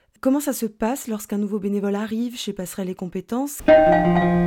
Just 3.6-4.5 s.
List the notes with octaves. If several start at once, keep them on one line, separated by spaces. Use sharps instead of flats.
D#4 D#5 G5
F3
F5 G#5
F3
F5 G#5
F3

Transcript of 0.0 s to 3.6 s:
Comment ça se passe lorsqu'un nouveau bénévole arrive chez Passerelle et Compétences?